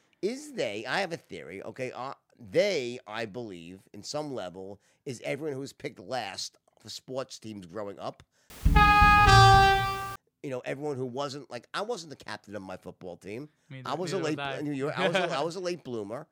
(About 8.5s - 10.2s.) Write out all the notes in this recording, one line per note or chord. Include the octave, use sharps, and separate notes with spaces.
C#3
D3 G#4
D3
A2
A#2 G4
C3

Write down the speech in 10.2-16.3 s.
you know, everyone who wasn't like I wasn't the captain of my football team. Neither- I was a was late I. New York. I was a, I was a late bloomer.